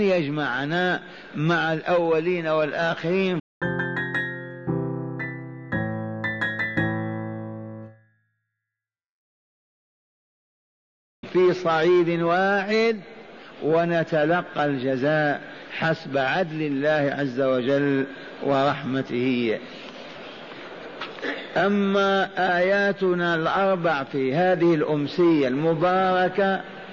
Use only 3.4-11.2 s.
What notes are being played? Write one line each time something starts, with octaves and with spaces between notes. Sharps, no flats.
C3 F3 G6 A6
G6 A6
G#6 A#6
G#6 A#6
C3 E3
A6 B6
A2 E3 G#6 A#6
A6 B6
G#6 A#6
A6 B6
A2 E3 G#6 A#6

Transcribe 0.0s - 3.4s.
يجمعنا مع الأولين والآخرين